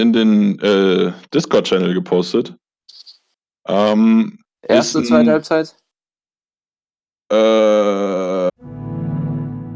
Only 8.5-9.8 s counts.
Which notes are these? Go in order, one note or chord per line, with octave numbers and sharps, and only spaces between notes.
A1 D3 E3 B3